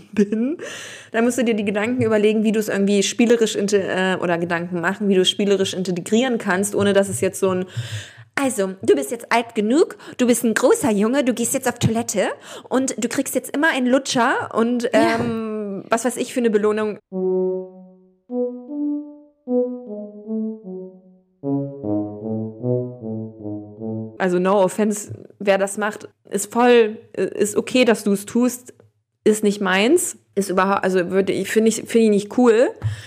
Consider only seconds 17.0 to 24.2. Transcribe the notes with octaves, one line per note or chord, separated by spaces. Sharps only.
F#3
B3
D4
B3
G#3
A3
F#3
C#3
G#2
A2
B2
A2
G#2
A2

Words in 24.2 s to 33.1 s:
also no offense, wer das macht, ist voll, ist okay, dass du es tust, ist nicht meins, ist überhaupt, also würde ich, finde ich, finde ich nicht cool.